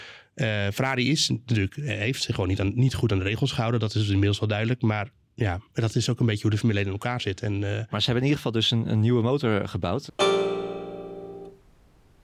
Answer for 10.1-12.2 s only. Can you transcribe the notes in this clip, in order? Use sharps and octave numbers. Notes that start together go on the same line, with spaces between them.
A#1 G3 A4 A#4 C6 D6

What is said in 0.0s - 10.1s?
Eh, Ferrari is natuurlijk, eh, heeft zich gewoon niet, aan, niet goed aan de regels gehouden. Dat is inmiddels wel duidelijk. Maar ja, dat is ook een beetje hoe de Formule 1 in elkaar zit. En, uh, maar ze hebben in ieder geval dus een, een nieuwe motor gebouwd.